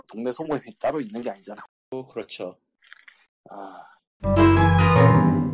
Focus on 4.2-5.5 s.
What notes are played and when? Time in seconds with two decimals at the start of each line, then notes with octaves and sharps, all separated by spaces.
4.24 F#1 G3
4.36 G#3 A#3 E4 C5
4.57 E3 E4 G#5
4.78 F4 A#4 B4 D#6
4.96 A#2 C#3 C4 F4 A#4 C#5
5.10 G2 D#3 B3